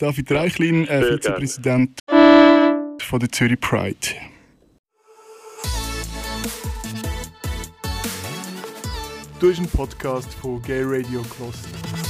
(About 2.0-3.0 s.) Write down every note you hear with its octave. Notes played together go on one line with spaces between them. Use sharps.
D4 E4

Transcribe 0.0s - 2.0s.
David Reichlin, äh, Vizepräsident